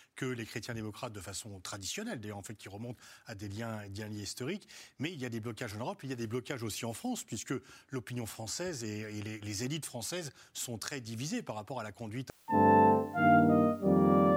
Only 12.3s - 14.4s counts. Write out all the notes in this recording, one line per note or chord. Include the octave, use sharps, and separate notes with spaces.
G2 D3 A3 C4 A5
G2 D#3 A#3 F5
D#5
F2 D#3 G3 A#3 D5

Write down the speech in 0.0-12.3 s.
que les chrétiens-démocrates de façon traditionnelle, d'ailleurs en fait, qui remontent à des liens, des liens historiques. Mais il y a des blocages en Europe, il y a des blocages aussi en France, puisque l'opinion française et, les, les, élites françaises sont très divisées par rapport à la conduite